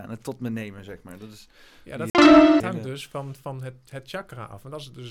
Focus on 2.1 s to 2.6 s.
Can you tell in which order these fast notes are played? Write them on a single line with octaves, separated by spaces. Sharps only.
F4 D4 E5 D#4